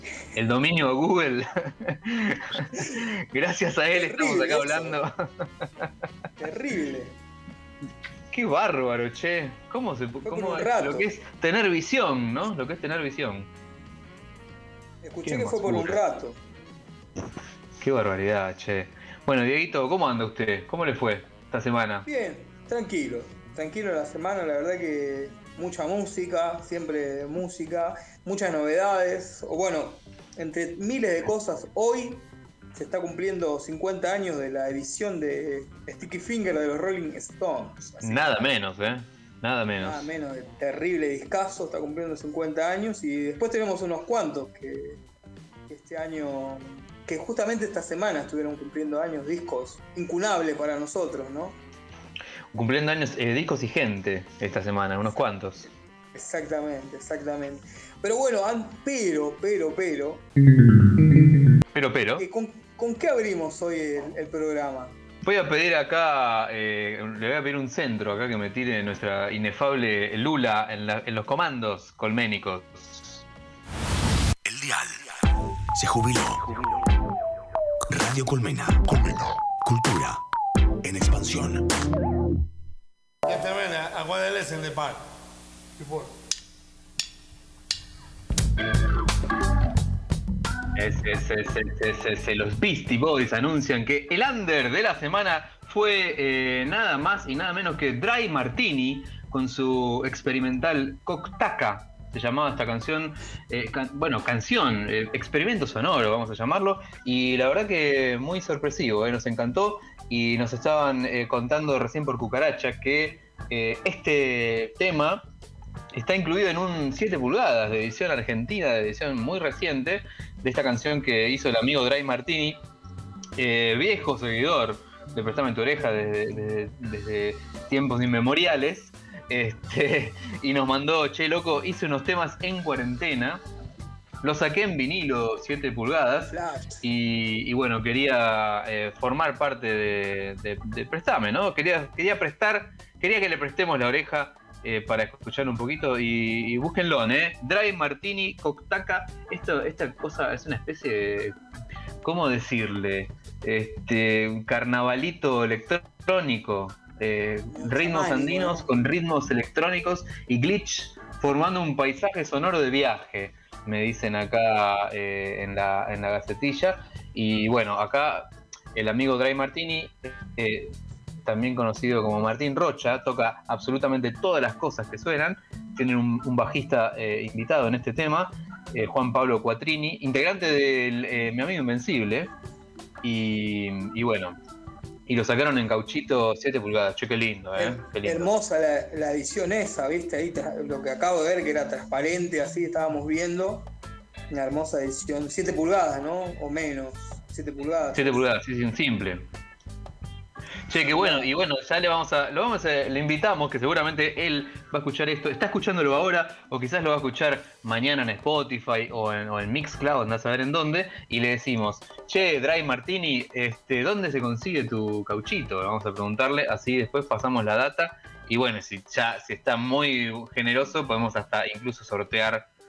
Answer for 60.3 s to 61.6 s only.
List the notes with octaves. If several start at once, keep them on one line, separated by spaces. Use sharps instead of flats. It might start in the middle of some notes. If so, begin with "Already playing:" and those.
C#3
C3
A#2
G#2
G2
D#3
C#3
D#3
C#3
A#2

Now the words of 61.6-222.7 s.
Pero, pero. Eh, ¿con, qué abrimos hoy el, programa? Voy a pedir acá, eh, le voy a pedir un centro acá que me tire nuestra inefable Lula en, en los comandos colménicos. El dial se jubiló. Radio Colmena. Colmena. Cultura en expansión. los Beastie Boys anuncian que el under de la semana fue eh, nada más y nada menos que Dry Martini con su experimental Coctaca se llamaba esta canción, eh, bueno, canción, eh, experimento sonoro, vamos a llamarlo, y la verdad que muy sorpresivo, eh, nos encantó y nos estaban contando recién por Cucaracha que este tema está incluido en un 7 pulgadas de edición argentina, de edición muy reciente, de esta canción que hizo el amigo Dry Martini, viejo seguidor de Prestame tu oreja desde, desde tiempos inmemoriales. Este, y nos mandó, che, loco, hice unos temas en cuarentena. Lo saqué en vinilo 7 pulgadas. Y, bueno, quería eh, formar parte de, de, Prestame, ¿no? Quería, quería prestar, quería que le prestemos la oreja eh, para escuchar un poquito y, búsquenlo, ¿eh? Dry Martini Coctaca. Esto, esta cosa es una especie de. ¿Cómo decirle? Este, un carnavalito electrónico eh, ritmos andinos con ritmos electrónicos y glitch formando un paisaje sonoro de viaje, me dicen acá eh, en, la, en la gacetilla. Y bueno, acá el amigo Dry Martini, eh, también conocido como Martín Rocha, toca absolutamente todas las cosas que suenan. Tienen un, bajista invitado en este tema, Juan Pablo Cuatrini, integrante de Mi Amigo Invencible. y bueno, y lo sacaron en cauchito 7 pulgadas. Che, qué lindo, ¿eh? Hermosa la, edición esa, ¿viste? Ahí lo que acabo de ver que era transparente, así estábamos viendo. Una hermosa edición. 7 pulgadas, ¿no? O menos. 7 pulgadas. 7 pulgadas, sí, sí, un simple. Che, qué bueno, y bueno, ya le vamos a, lo vamos a, le invitamos, que seguramente él va a escuchar esto, está escuchándolo ahora, o quizás lo va a escuchar mañana en Spotify o en, o Mixcloud, no a saber en dónde, y le decimos, che, Dry Martini, este, ¿dónde se consigue tu cauchito? Vamos a preguntarle, así después pasamos la data, y bueno, si ya, si está muy generoso, podemos hasta incluso sortear